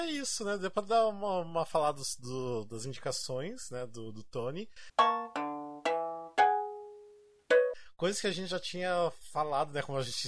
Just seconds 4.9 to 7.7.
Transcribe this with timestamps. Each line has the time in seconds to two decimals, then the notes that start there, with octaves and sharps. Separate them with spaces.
4.99 A#3 A5 C#6
5.36 D3
5.85 E3 E5
6.38 G#4 F#5 G#5
7.50 B4 C#5 D#5